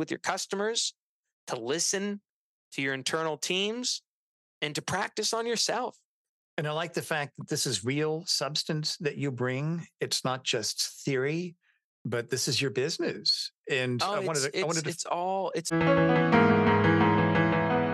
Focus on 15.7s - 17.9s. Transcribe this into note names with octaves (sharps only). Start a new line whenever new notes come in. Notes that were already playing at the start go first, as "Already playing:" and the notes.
Already playing: E3 E4
E3
C#4
E3
B3
E3
G#2 A#3
G#2
G#2
E3
G#2
E3
E3
E3
B3